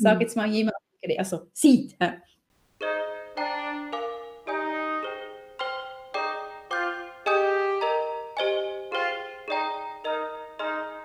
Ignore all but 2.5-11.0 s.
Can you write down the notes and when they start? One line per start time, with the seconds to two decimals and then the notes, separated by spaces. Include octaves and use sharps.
2.81 D#4 G#4 C5 D#5
3.37 D4 C5 G5 A#5
3.92 A#4 F5 G#5 D6
4.47 D#4 G4 D5 G#5 D#6 G6
5.03 G#4 C5 G5
5.59 C5 G5 C6 F6
6.14 D#4 G#4 D5 G5 D6
6.70 F4 C5 G5 D6 G6
7.26 G4 G#4 D#5 G#5 D#6 G6
7.81 A#4 D#5 A#5
8.37 G4 C5 D#5 G#5
8.92 F4 G#4 C5 G5
9.48 D#4 G#4 D5 G5 A#5
10.04 D#4 A#4 D#5 A#5 F6
10.59 D#4 G#4 D#5 G#5 C6 F6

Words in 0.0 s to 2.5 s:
sage jetzt mal, jemand also sieht. Äh.